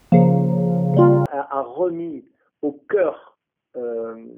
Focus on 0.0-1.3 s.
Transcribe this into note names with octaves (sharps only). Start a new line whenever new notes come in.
C#3 F3 A#3
C#3 G3 A#3 F4